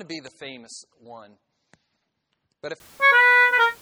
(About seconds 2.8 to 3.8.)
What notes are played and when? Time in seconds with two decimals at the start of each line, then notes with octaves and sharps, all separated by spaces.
3.01 C#5
3.12 B4
3.52 B4
3.59 A#4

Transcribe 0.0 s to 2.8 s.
to be the famous one. But if